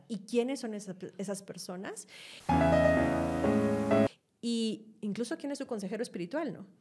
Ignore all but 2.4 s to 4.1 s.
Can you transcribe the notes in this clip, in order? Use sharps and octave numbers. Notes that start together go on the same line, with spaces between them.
E2 C#3 E3 G#5
E5
D#5
D#5
E2 C#3 E3
A2 G#3 C#4
A2 G#3 C#4 E5